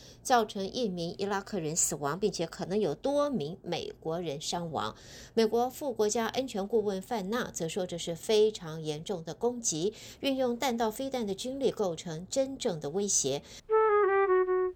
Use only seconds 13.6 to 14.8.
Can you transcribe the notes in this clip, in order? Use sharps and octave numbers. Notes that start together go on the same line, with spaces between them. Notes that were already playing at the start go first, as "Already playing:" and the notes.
A4
G#4
F#4
G4
F#4
F#4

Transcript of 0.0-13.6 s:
造成一名伊拉克人死亡，并且可能有多名美国人伤亡。美国副国家安全顾问范纳则说，这是非常严重的攻击，运用弹道飞弹的军力构成真正的威胁，